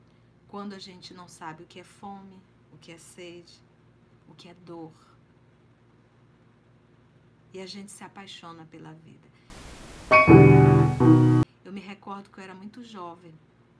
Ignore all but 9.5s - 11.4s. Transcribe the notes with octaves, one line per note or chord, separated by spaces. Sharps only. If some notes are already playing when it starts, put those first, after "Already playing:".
D#5 C#6 C#7 D#7
E2 B2 D3 G3
B2 D#3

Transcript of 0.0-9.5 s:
quando a gente não sabe o que é fome, o que é sede, o que é dor. E a gente se apaixona pela vida.